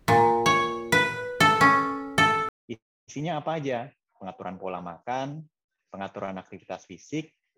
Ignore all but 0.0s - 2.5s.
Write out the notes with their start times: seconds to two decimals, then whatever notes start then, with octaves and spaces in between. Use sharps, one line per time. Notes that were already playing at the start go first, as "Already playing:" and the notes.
0.08 A#2
0.46 C#5
0.92 B4
1.40 A4
1.61 C#4
2.18 A4